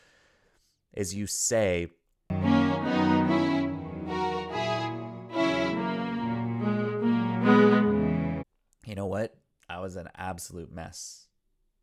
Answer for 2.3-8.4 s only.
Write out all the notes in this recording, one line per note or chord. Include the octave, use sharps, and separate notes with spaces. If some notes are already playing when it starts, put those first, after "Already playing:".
Already playing: F#2 D#3 F#3
A#3 C#4
F#2 D#3 F#3 B3 D#4
C#4 E4
E2 D#3 F#3
F#4 A#4
A#2 F#3 E4 G#4
E2 C#3 F#3 C#4 E4
A#3
A#2 F#3
G#3
A#2 F#3 A#3
G#3 B3
E2 C#3 E3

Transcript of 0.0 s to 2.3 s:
is you say,